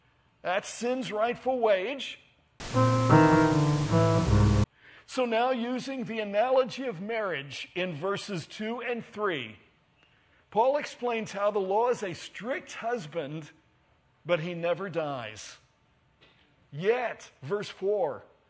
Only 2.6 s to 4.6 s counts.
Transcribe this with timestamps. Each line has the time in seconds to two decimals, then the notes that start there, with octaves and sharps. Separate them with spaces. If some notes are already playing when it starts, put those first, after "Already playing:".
2.71 A#2 C4
3.10 D#3 E3
3.49 D3
3.88 A2 E3
4.24 C2 G#2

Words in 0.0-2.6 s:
That's sin's rightful wage.